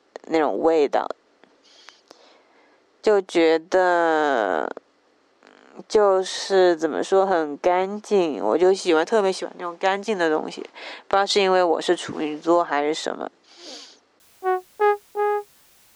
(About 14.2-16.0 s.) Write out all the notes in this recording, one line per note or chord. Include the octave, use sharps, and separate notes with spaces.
F#4
G#4
G#4